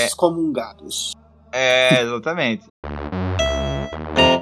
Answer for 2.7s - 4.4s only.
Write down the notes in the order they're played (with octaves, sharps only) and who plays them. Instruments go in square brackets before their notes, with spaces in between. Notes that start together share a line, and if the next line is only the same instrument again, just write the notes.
[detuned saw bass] D2
F#2
[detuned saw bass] C#2 [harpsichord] E5
[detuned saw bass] D#2
[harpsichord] F2 C3 A#5